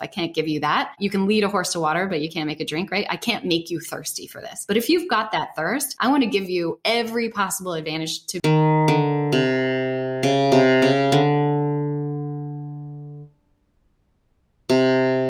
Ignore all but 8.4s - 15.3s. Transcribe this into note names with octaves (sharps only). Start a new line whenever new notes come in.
D#3
D3
C3
C#3
C3
C#3
D3
C3